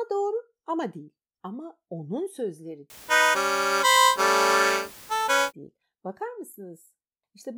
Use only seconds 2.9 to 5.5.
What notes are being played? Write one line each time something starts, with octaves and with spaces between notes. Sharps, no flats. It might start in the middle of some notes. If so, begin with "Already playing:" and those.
D#4 B4
G3 C#4
C5 B5
G3 A3 C#4
A4
C#4 B4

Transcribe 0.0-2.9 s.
doğru ama değil. Ama onun sözleri